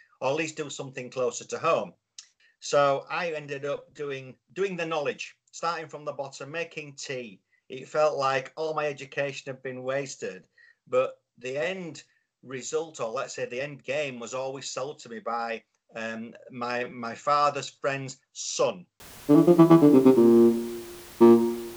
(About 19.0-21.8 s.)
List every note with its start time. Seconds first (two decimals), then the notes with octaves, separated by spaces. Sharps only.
19.29 D3
19.35 E3
19.47 F3
19.58 E3
19.70 E3
19.81 D3
19.93 C3
20.05 C3
20.17 A#2
21.20 A#2